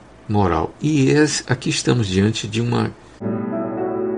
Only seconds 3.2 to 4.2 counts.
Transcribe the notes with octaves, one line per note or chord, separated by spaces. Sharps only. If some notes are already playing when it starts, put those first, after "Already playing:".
Already playing: B1 A2 G3
E4
F#4